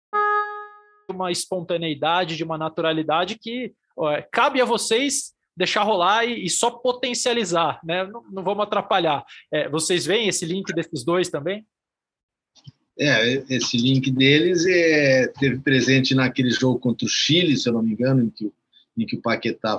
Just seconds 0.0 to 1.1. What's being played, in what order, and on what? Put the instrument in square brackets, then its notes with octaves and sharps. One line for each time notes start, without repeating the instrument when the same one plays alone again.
[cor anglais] G#4